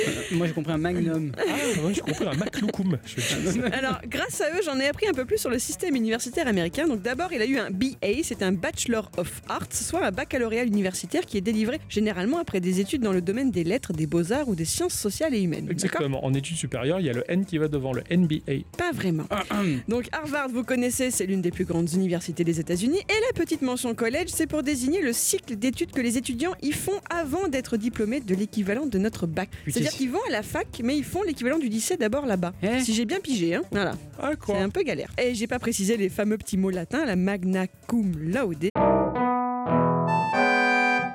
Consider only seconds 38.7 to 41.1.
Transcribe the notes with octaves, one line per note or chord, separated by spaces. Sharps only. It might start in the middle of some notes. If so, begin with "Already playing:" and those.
C2 D4 D#4
B3
E2 B2 E3
A5
G#3 B3 C#5 G5